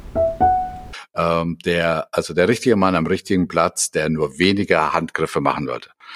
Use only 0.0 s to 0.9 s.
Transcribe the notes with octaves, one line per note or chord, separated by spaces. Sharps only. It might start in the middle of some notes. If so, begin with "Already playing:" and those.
E5
F#5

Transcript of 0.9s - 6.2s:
ähm, der, also der richtige Mann am richtigen Platz, der nur weniger Handgriffe machen wollte.